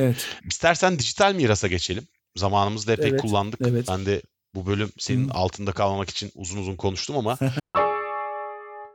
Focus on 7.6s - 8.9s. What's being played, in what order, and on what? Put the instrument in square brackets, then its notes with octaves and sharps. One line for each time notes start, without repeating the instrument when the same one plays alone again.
[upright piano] G#4 D5 C#6 E6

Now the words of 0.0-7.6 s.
Evet. İstersen dijital mirasa geçelim. Zamanımızda epey evet, kullandık. Evet. Ben de bu bölüm senin Hı. altında kalmamak için uzun uzun konuştum ama